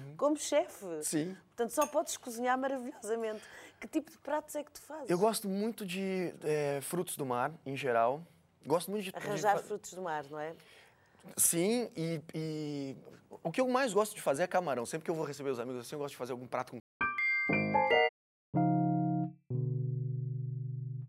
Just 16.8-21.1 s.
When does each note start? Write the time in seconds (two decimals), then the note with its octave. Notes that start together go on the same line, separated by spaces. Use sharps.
17.01 D6 G6 D7
17.18 C7
17.49 G#1 D7
17.74 C5 G#5 A5
17.90 A#4 D#5 F#5 B6 F7
18.54 C#3 F3 D#4 F5
19.50 B2 D3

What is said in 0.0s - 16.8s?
como chefe. Uhum. Sim. Portanto, só podes cozinhar maravilhosamente. Que tipo de pratos é que tu fazes? Eu gosto muito de é, frutos do mar, em geral. Gosto muito de... de Arranjar fa- frutos do mar, não é? Sim, e, e o que eu mais gosto de fazer é camarão. Sempre que eu vou receber os amigos assim, eu gosto de fazer algum prato com